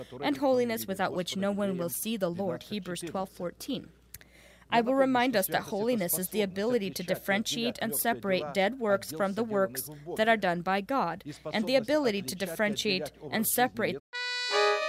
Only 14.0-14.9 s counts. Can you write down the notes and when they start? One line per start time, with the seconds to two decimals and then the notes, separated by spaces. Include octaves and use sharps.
14.14 B4
14.51 G#4 D5 D#5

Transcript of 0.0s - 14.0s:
and holiness without which no one will see the Lord. Hebrews 12 14. I will remind us that holiness is the ability to differentiate and separate dead works from the works that are done by God, and the ability to differentiate and separate